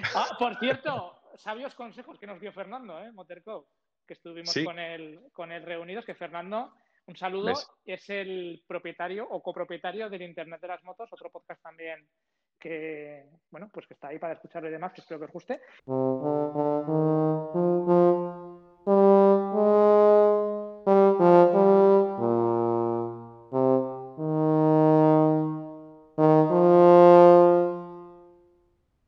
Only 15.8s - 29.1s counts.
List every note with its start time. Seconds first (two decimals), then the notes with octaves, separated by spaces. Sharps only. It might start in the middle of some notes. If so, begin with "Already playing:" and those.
15.89 C3
16.22 D3
16.55 D3
16.88 D#3
17.55 F3
17.87 F3
18.88 G3
19.54 G#3
20.87 G3
21.20 F3
21.54 G3
22.20 A#2
23.53 C3
24.19 D#3
26.18 D#3
26.52 F3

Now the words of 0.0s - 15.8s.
Ah, por cierto, sabios consejos que nos dio Fernando, ¿eh? Moterco, que estuvimos con, él, con él reunidos, que Fernando un saludo. Es el propietario o copropietario del Internet de las Motos, otro podcast también que, bueno, pues que está ahí para escucharlo y demás, que espero que os guste,